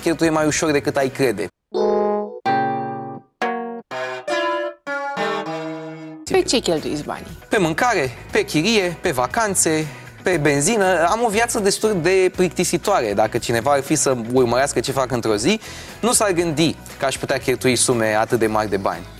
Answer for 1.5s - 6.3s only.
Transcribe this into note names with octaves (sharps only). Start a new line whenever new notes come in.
G#3 F#4 A4 B4
A#2 C#3 G4
F#3 A#3
B2
E4 F4 D5
C#4
D#3 G3 A3
D#3